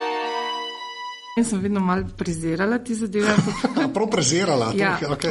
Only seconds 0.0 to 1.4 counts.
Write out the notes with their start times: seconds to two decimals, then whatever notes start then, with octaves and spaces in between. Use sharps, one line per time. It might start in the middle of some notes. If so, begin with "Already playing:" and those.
Already playing: A#3 D#4 F#4 A5
0.25 B5
0.76 B5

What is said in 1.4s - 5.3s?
in sem vedno mal prezirala ti zadeve. Prav prezirala. Ja, okay.